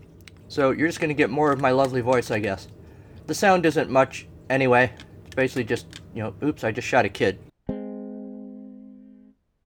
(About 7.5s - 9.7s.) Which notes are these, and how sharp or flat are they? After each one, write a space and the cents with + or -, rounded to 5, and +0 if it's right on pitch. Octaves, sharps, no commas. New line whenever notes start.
G#3 +0 C4 -20